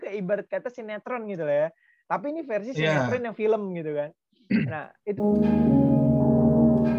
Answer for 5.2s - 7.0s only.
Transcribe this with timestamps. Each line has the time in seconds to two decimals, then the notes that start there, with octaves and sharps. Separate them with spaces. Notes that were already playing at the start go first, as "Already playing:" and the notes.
Already playing: G#3
5.31 D#2
5.49 D#2
5.66 C#3
5.84 D#2
6.02 D#2
6.20 D#2
6.38 D#2
6.55 D#2
6.74 G3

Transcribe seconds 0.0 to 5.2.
kayak ibarat kata sinetron gitu lah ya. Tapi ini versi iya. sinetron yeah. yang film gitu kan. Nah itu